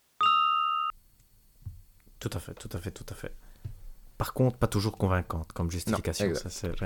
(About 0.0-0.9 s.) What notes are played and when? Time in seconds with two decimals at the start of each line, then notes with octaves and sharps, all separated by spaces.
0.21 D#6
0.23 F7
0.26 E6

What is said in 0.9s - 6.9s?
Tout à fait, tout à fait, tout à fait. Par contre, pas toujours convaincante comme justification. Non, ça,